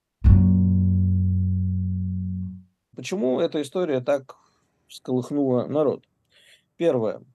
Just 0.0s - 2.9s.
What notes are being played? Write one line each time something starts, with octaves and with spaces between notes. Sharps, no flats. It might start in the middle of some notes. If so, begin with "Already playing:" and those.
F#2 A#2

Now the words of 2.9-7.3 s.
Почему эта история так сколыхнула народ? Первое.